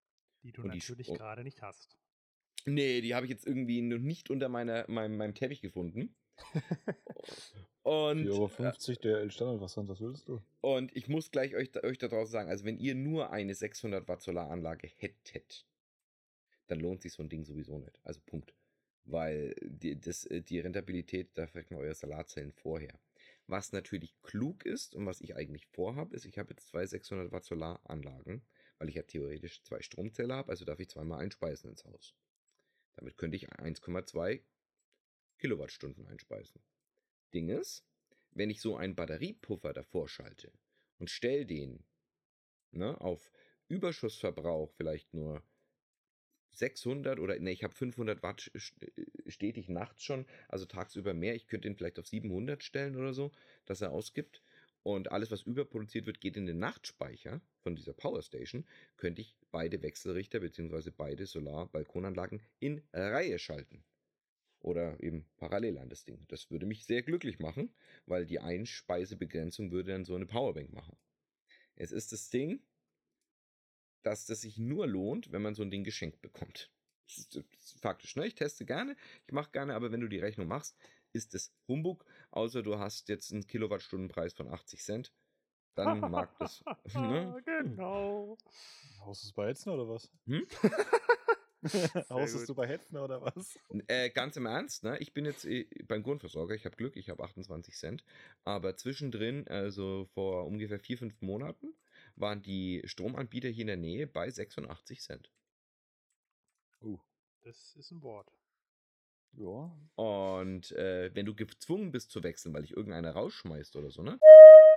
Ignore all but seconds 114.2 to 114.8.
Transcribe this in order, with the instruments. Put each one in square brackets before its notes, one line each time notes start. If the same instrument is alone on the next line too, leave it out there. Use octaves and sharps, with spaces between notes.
[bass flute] D#5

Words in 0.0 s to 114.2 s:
Die du Und natürlich gerade nicht hast. Nee, die habe ich jetzt irgendwie noch nicht unter meiner, meinem, meinem Teppich gefunden. und, 4,50 Euro der Standard, was sonst, was willst du? und ich muss gleich euch, euch da draußen sagen, also wenn ihr nur eine 600 Watt Solaranlage hättet, dann lohnt sich so ein Ding sowieso nicht. Also Punkt. Weil die, das, äh, die Rentabilität, da fragt man eure Solarzellen vorher. Was natürlich klug ist und was ich eigentlich vorhabe, ist, ich habe jetzt zwei 600 Watt Solaranlagen, weil ich ja theoretisch zwei Stromzähler habe, also darf ich zweimal einspeisen ins Haus. Damit könnte ich 1,2 Kilowattstunden einspeisen. Ding ist, wenn ich so einen Batteriepuffer davor schalte und stelle den ne, auf Überschussverbrauch vielleicht nur 600 oder ne, ich habe 500 Watt äh, stetig nachts schon, also tagsüber mehr. Ich könnte ihn vielleicht auf 700 stellen oder so, dass er ausgibt. Und alles, was überproduziert wird, geht in den Nachtspeicher von dieser Powerstation. Könnte ich beide Wechselrichter bzw. beide Solar-Balkonanlagen in Reihe schalten. Oder eben parallel an das Ding. Das würde mich sehr glücklich machen, weil die Einspeisebegrenzung würde dann so eine Powerbank machen. Es ist das Ding, dass das sich nur lohnt, wenn man so ein Ding geschenkt bekommt. Das ist faktisch, ne? Ich teste gerne, ich mache gerne, aber wenn du die Rechnung machst, ist es Humbug, außer du hast jetzt einen Kilowattstundenpreis von 80 Cent. Dann mag das. ne? Genau. Haust du es bei Hetzner oder was? Hm? Haust gut. es du bei Hetzner oder was? Äh, ganz im Ernst, ne? Ich bin jetzt äh, beim Grundversorger, ich habe Glück, ich habe 28 Cent. Aber zwischendrin, also vor ungefähr vier, fünf Monaten, waren die Stromanbieter hier in der Nähe bei 86 Cent. Uh, Das ist ein Wort. Ja. Und äh, wenn du gezwungen bist zu wechseln, weil dich irgendeiner rausschmeißt oder so, ne?